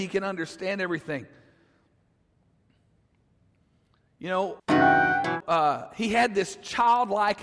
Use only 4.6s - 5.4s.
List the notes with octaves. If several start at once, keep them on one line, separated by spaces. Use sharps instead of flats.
E2 G2 C#3 D#4 F#4
F#5 G5
B2 E3 F#3 E4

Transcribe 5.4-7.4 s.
uh, he had this childlike